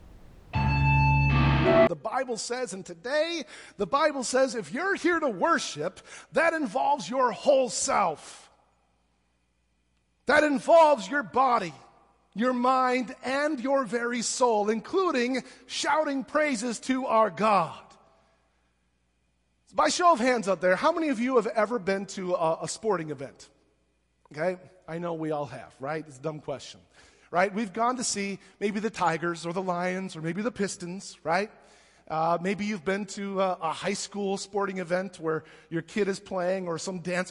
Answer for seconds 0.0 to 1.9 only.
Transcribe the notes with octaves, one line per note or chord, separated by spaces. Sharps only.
C#2 A2 A5
E2 A#3
F#4 E5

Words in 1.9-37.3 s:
the Bible says. And today, the Bible says if you're here to worship, that involves your whole self. That involves your body. your mind, and your very soul, including shouting praises to our God. So By show of hands out there, how many of you have ever been to a, a sporting event? Okay? I know we all have, right? It's a dumb question. Right? We've gone to see maybe the Tigers or the Lions or maybe the Pistons, right? Uh, maybe you've been to a, a, high school sporting event where your kid is playing or some dance